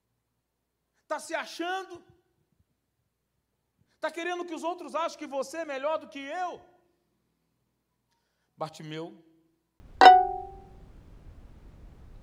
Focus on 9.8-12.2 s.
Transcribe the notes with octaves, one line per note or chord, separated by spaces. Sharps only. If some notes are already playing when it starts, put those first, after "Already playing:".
F#4 G4 F#5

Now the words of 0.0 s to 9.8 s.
Está se achando? Está querendo que os outros achem que você é melhor do que eu? Bartimeu